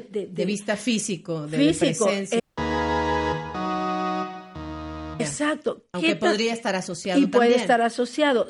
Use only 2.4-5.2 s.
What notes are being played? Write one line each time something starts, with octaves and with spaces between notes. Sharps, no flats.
D#2 A#3 G#4 B4
F#3 D#4
D#2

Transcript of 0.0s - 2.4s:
De, vista físico, de físico, presencia.